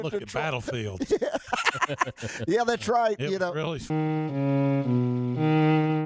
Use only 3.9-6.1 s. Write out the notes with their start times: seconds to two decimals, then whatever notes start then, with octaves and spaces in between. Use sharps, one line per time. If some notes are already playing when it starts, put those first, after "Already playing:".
Already playing: D#3
4.33 C#3
4.86 B2
5.38 D#3